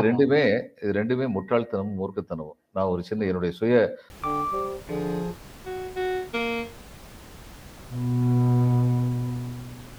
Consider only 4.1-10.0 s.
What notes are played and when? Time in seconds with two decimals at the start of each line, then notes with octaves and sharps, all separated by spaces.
4.24 D3 G5 D6
4.53 G3 C5
4.89 D3 F3 G#4
5.66 F#4
5.96 F#4
6.34 A#3
7.90 B2 B3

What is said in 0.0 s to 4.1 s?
ரெண்டுமே இது ரெண்டுமே முட்டாள்தனமும் மூர்க்கத்தனமும். நான் ஒரு சின்ன என்னுடைய சுய